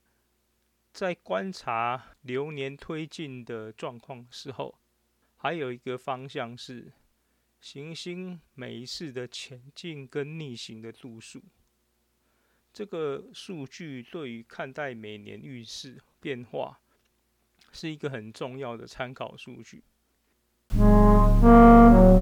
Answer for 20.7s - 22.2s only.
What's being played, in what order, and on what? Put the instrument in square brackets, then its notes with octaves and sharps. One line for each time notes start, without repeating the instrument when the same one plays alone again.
[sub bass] D1 [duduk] G#3
[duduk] A#3
F#3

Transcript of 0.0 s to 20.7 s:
在观察流年推进的状况时候，还有一个方向是行星每一次的前进跟逆行的度数。这个数据对于看待每年运势变化是一个很重要的参考数据。